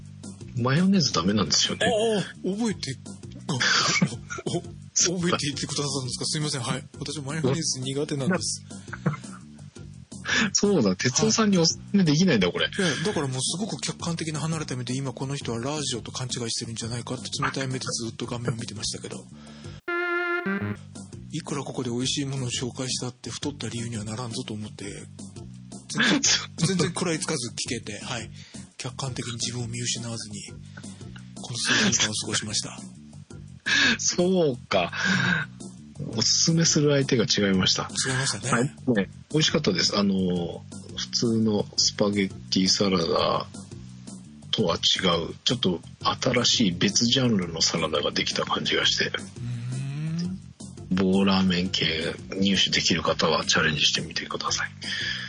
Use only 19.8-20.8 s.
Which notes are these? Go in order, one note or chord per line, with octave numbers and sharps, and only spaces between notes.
F4
G3
G#2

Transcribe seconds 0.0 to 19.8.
マヨネーズダメなんですよね。ああ、覚えて、覚えていてくださるんですか？すいません。はい。私マヨネーズ苦手なんです。そうだ、哲夫さんにおすすめできないんだ、これ。だからもうすごく客観的な離れた目で今この人はラジオと勘違いしてるんじゃないかって冷たい目でずっと画面を見てましたけど、